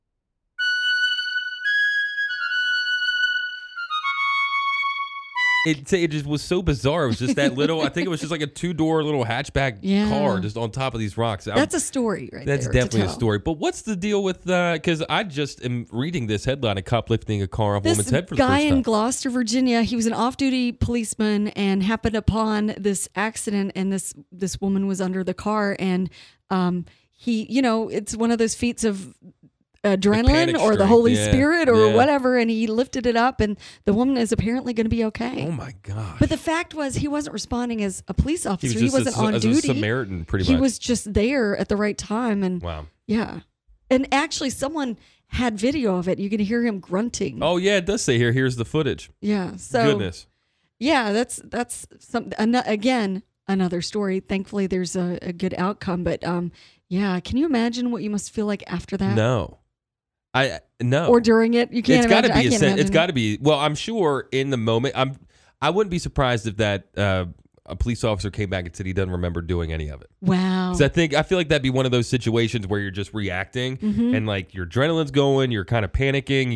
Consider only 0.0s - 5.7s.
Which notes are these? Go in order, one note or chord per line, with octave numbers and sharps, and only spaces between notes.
F#6
G#6
G#6
F#6
F6
F#6
F6
D#6
C#6
C#6
B5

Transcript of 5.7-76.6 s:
It, it just was so bizarre. It was just that little. I think it was just like a two door little hatchback Yeah. car just on top of these rocks. I- That's a story right That's definitely a story. But what's the deal with? Because I just am reading this headline: a cop lifting a car off a this woman's head for the guy in time. Gloucester, Virginia, he was an off-duty policeman and happened upon this accident, and this this woman was under the car, and um, he, you know, it's one of those feats of adrenaline or the Holy yeah, Spirit or yeah. whatever, and he lifted it up, and the woman is apparently going to be okay. oh my god! But the fact was, he wasn't responding as a police officer. He, just a wasn't s- on as a duty. Samaritan, pretty he was just there at the right time, and wow. yeah. And actually, someone had video of it. You can hear him grunting. Oh yeah, it does say here. Here's the footage. Yeah. So Goodness. yeah, that's that's some an, again another story. Thankfully, there's a, a good outcome. But um, yeah, can you imagine what you must feel like after that? No. I no. Or during it, you can't It's got to be. A sen- it's got to be. Well, I'm sure in the moment. I'm. I wouldn't be surprised if that uh, a police officer came back and said he doesn't remember doing any of it. Wow. 'Cause I think I feel like that'd be one of those situations where you're just reacting Mhm. and like your adrenaline's going, you're kind of panicking.